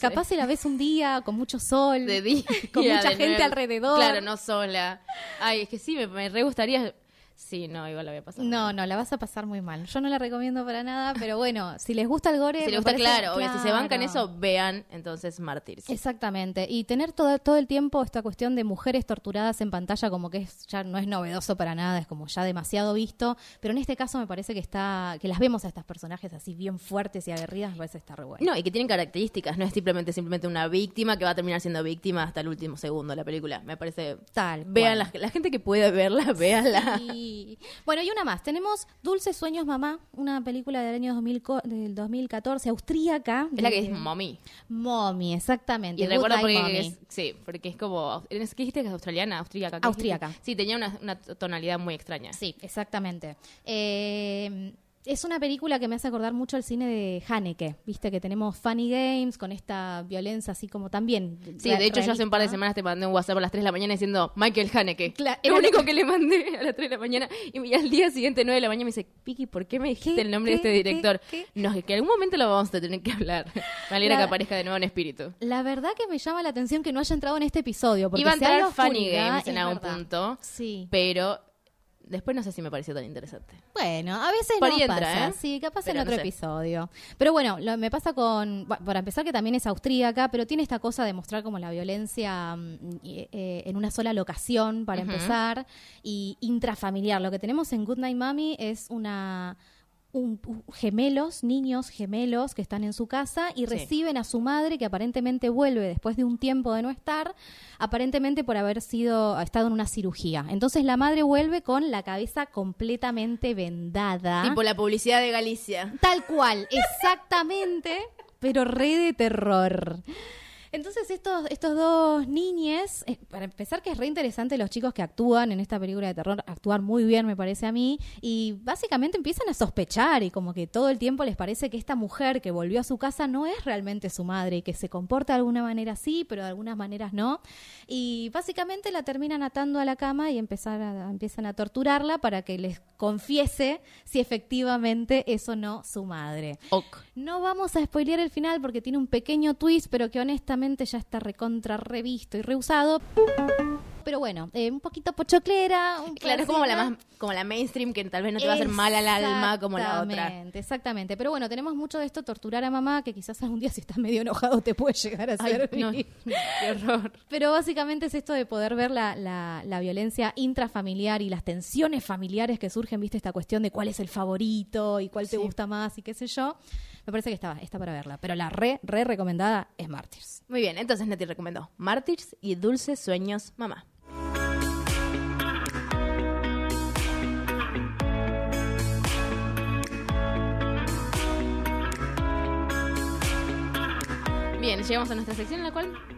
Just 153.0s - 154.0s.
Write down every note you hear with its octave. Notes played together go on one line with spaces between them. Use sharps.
A4
C#5
C#4
C#5
D4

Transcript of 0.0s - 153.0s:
capaz si la ves un día con mucho sol, de día. con mucha de gente nuevo. alrededor. Claro, no sola. Ay, es que sí, me, me re gustaría. Sí, no, igual la voy a pasar. No, no, la vas a pasar muy mal. Yo no la recomiendo para nada, pero bueno, si les gusta el gore... Si les gusta, parece- claro, obvio, si se bancan claro. eso, vean entonces Mártires. Exactamente. Y tener todo, todo el tiempo esta cuestión de mujeres torturadas en pantalla como que es, ya no es novedoso para nada, es como ya demasiado visto. Pero en este caso me parece que está, que las vemos a estas personajes así bien fuertes y aguerridas, me parece está re bueno. No, y que tienen características, no es simplemente simplemente una víctima que va a terminar siendo víctima hasta el último segundo de la película. Me parece. Tal Vean la, la gente que puede verla, véanla. Y. Bueno, y una más. Tenemos Dulces Sueños Mamá, una película del año 2000 co- del 2014, austríaca. Es la que de- es mommy. Mommy, exactamente. Y Good recuerdo porque es, sí, porque es como ¿qué dijiste que es australiana, austríaca? ¿Qué Austríaca. Sí, tenía una, una tonalidad muy extraña. Sí, exactamente. Eh, es una película que me hace acordar mucho al cine de Haneke. Viste que tenemos Funny Games con esta violencia así como también. Sí, de hecho yo hace un par de semanas te mandé un WhatsApp a las 3 de la mañana diciendo Michael Haneke. Cla- Lo era único que le mandé a las 3 de la mañana y, al día siguiente, 9 de la mañana, me dice, Piki, ¿por qué me dijiste ¿Qué? el nombre de este director? ¿Qué? No, es que en algún momento lo vamos a tener que hablar. Me alegra La- que aparezca de nuevo en espíritu. La verdad que me llama la atención que no haya entrado en este episodio. Porque Iba a entrar Funny oscuridad, Games en algún punto, Sí. pero después no sé si me pareció tan interesante. Bueno, a veces Por no entra, pasa. ¿eh? Sí, capaz Pero en otro no sé. episodio. Pero bueno, lo, me pasa con. bueno, para empezar, que también es austríaca, pero tiene esta cosa de mostrar como la violencia mm, eh, en una sola locación, para empezar, y intrafamiliar. Lo que tenemos en Good Night Mommy es una. Un- gemelos, niños gemelos que están en su casa y Sí. reciben a su madre que aparentemente vuelve después de un tiempo de no estar, aparentemente por haber sido estado en una cirugía. Entonces la madre vuelve con la cabeza completamente vendada. Tipo la publicidad de Galicia. Tal cual, exactamente, pero re de terror. Entonces estos, estos dos niñes, eh, para empezar que es re interesante los chicos que actúan en esta película de terror, actúan muy bien me parece a mí, y básicamente empiezan a sospechar y como que todo el tiempo les parece que esta mujer que volvió a su casa no es realmente su madre y que se comporta de alguna manera sí, pero de algunas maneras no, y básicamente la terminan atando a la cama y empezar a- empiezan a torturarla para que les confiese si efectivamente es o no su madre. Ok. No vamos a spoilear el final porque tiene un pequeño twist, pero que honestamente ya está recontra revisto y reusado.